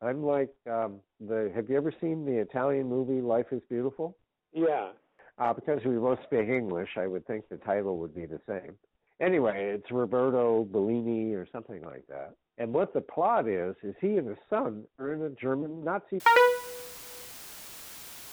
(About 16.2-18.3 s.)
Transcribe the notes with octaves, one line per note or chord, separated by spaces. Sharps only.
A#4
B4